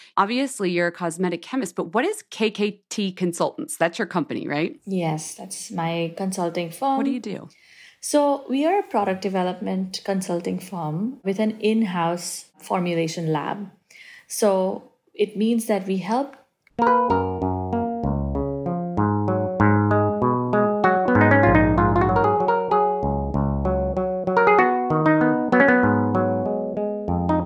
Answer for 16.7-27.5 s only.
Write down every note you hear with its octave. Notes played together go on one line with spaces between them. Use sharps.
A#3 A#4
B4
F#2 A#4
F#2
A#3
C#2
C#3
F3
G#2
F#3
G#2
G#3
B2
G#3
F#3 F#4
B3
G#2
D#4
C#4
A#1 F4
D#4
G#2 F4
F4
F#4
F#3
A#4
G#4
F#3
A#4
F#3 G#4
C#2
C#2
F#3
F#3
F#3
A#4
G#4
B3 F#4
D#3
D#4
B3
F#3 B3
C#4
B3
G#2
F#3
G#3
G#3
F2
D#4